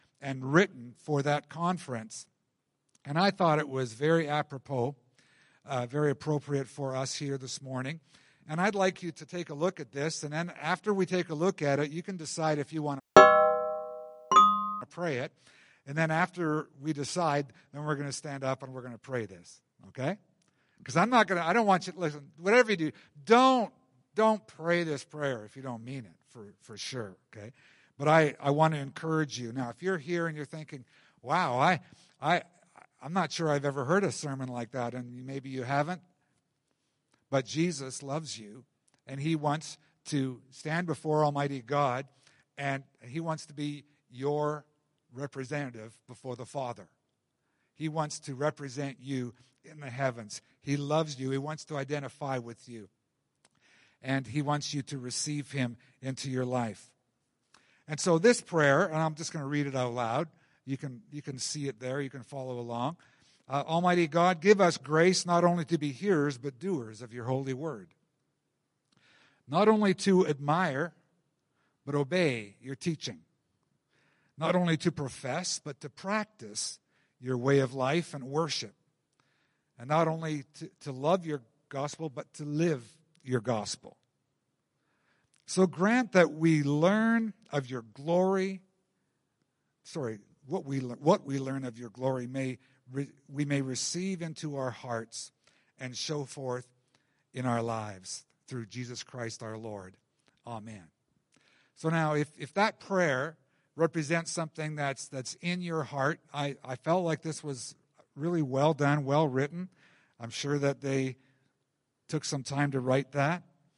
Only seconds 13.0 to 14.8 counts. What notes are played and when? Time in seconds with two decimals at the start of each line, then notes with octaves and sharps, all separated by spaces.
13.16 B4 D#5 G5 C6 C#6 E6
14.32 C6 D#6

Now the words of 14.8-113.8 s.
to pray it. And then after we decide, then we're going to stand up and we're going to pray this. Okay? Because I'm not going to, I don't want you to listen, whatever you do, don't don't pray this prayer if you don't mean it for, for sure, okay? But I, I want to encourage you. Now, if you're here and you're thinking, wow, I, I, I'm not sure I've ever heard a sermon like that, and maybe you haven't, but Jesus loves you, and He wants to stand before Almighty God, and He wants to be your representative before the Father. He wants to represent you in the heavens. He loves you. He wants to identify with you. And he wants you to receive him into your life. And so this prayer, and I'm just going to read it out loud. You can, you can see it there. You can follow along. Uh, Almighty God, give us grace not only to be hearers, but doers of your holy word. Not only to admire, but obey your teaching. Not only to profess, but to practice your way of life and worship. And not only to, to love your gospel, but to live your gospel. So grant that we learn of your glory. Sorry, what we, what we learn of your glory may we may receive into our hearts and show forth in our lives through Jesus Christ our Lord. Amen. So now, if, if that prayer represents something that's, that's in your heart, I, I felt like this was really well done, well written. I'm sure that they took some time to write that.